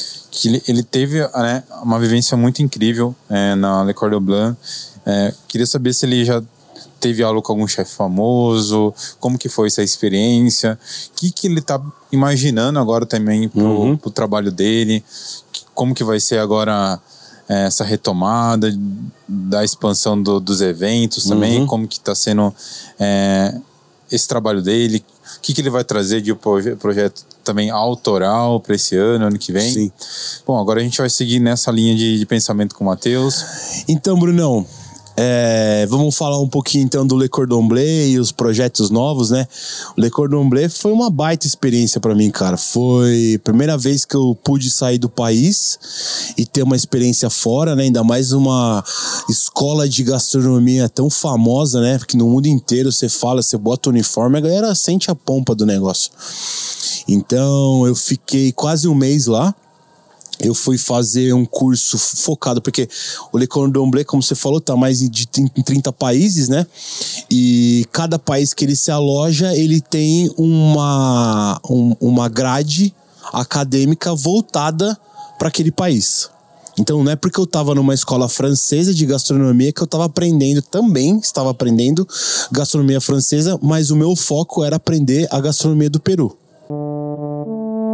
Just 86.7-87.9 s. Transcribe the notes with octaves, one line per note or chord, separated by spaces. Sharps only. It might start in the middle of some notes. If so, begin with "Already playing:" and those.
Already playing: D3
D3
A3